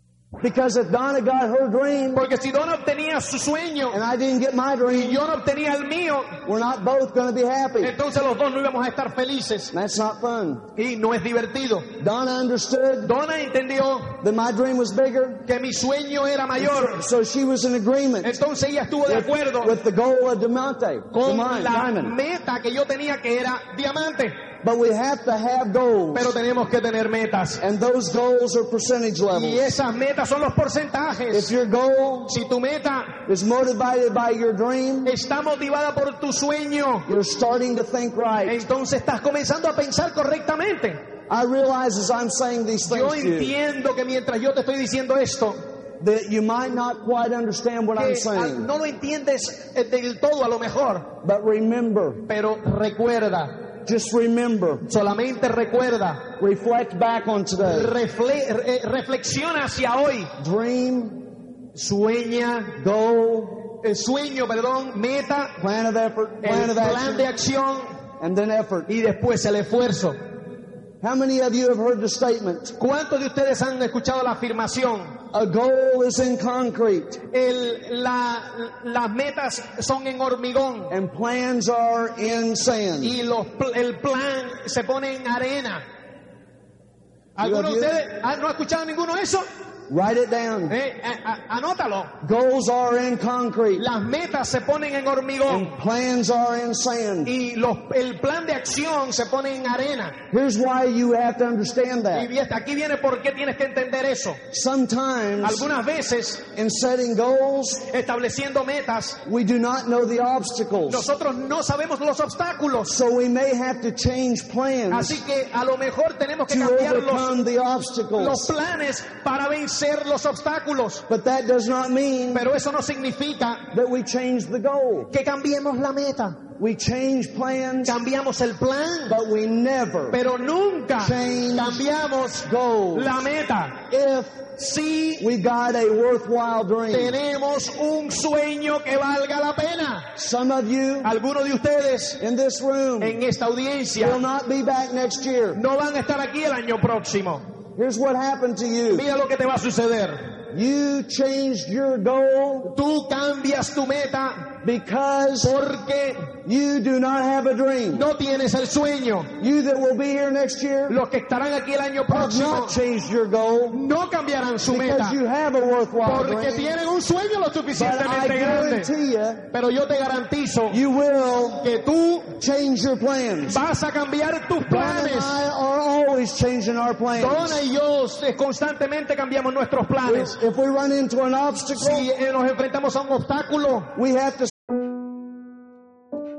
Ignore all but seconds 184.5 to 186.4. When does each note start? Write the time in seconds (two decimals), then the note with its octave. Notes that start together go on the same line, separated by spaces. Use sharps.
184.69 B3 B4
186.12 D4 D5